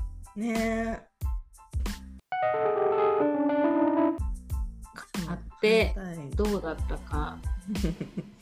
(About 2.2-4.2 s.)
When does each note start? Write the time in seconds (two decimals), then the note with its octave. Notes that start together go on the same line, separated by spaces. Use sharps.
2.32 F#5
2.43 D#5
2.54 A4
2.65 G#4
2.76 G4
2.92 A4
2.98 G#4
3.20 D4
3.35 C#4
3.49 D4
3.64 E4
3.75 D#4
3.86 D#4
3.97 E4